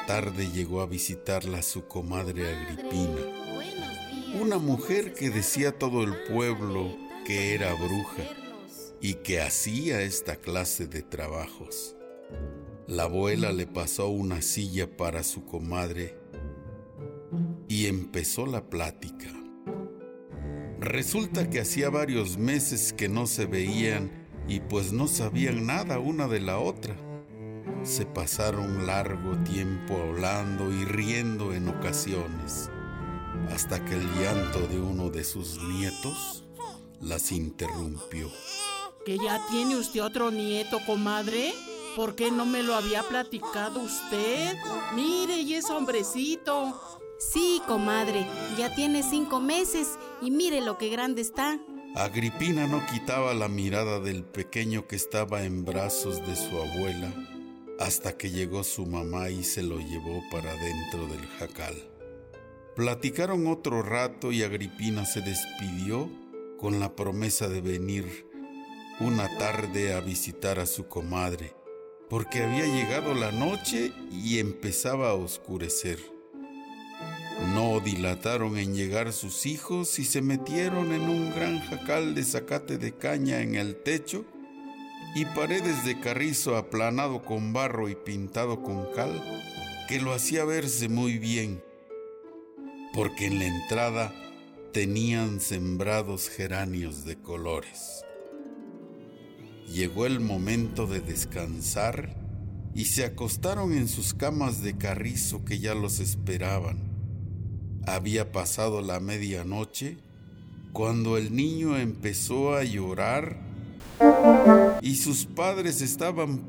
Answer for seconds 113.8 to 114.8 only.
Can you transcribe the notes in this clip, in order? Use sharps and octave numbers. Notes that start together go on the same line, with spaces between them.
A#3 D4
C4
A#3 D4
C4
G3 A3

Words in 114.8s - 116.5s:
y sus padres estaban